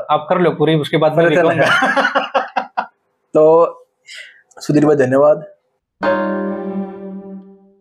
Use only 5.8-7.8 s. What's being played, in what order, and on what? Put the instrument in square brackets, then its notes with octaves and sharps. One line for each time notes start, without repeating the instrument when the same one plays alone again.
[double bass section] G3 [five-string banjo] D#4 F4 C#5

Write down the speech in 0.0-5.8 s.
आप कर लो पूरी उसके बाद मैं। तो सुधीर भाई, धन्यवाद।